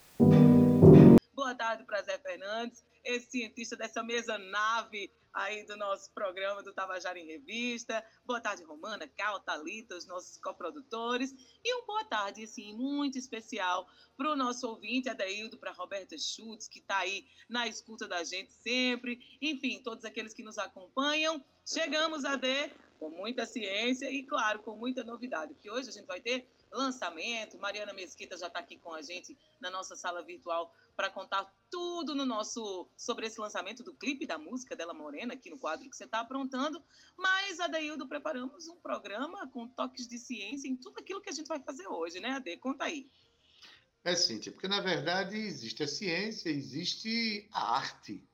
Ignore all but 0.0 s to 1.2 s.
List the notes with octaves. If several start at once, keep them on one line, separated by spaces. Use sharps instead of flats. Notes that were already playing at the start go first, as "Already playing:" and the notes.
G2 D#3 G3 B3
F#1 F#2 D#3 G3 A#3